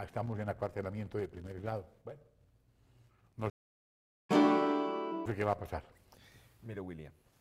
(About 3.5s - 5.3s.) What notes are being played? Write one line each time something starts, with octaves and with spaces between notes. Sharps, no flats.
F#3 A3 D4 E4 G4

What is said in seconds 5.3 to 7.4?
sé qué va a pasar. Mire, William,